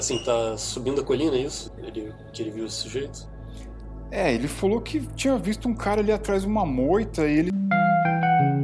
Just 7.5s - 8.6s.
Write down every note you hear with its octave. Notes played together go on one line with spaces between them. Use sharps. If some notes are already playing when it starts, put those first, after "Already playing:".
Already playing: G3
E3 F5
E3 G5
F#5
C#3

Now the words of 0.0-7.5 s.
Assim, tá subindo a colina, é isso? Ele, que ele viu esse sujeito? É, ele falou que tinha visto um cara ali atrás de uma moita e ele